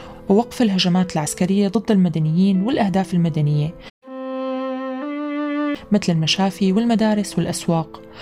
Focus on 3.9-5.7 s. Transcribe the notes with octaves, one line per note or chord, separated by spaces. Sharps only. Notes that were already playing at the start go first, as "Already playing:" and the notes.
C4
D4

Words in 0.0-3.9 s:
ووقف الهجمات العسكرية ضد المدنيين والأهداف المدنية